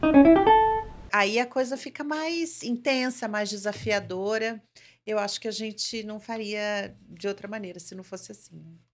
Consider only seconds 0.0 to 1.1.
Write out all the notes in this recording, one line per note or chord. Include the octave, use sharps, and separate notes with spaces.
D#4
C#4
E4
G4
A4